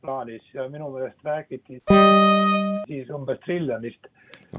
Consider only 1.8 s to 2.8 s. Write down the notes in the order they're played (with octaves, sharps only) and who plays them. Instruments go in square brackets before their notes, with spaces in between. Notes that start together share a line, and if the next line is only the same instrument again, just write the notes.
[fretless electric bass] G3 [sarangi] D#5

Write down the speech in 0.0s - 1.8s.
plaanis ja minu meelest räägiti